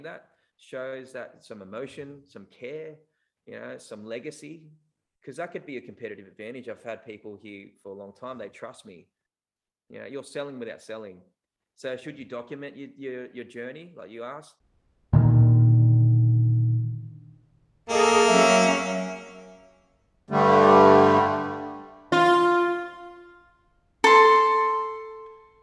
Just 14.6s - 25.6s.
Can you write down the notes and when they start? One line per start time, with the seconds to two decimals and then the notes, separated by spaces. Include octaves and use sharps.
15.13 A#2 D3 D#3
17.89 A#3 G#4 A4 D#5
18.27 F#3 C#4 E5
20.30 G2 D3 G3 A3
22.12 F4
24.04 A4 C6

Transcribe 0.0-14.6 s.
that shows that some emotion, some care, you know, some legacy, because that could be a competitive advantage. I've had people here for a long time. They trust me. You know, you're selling without selling so should you document your, your, your journey, like you asked?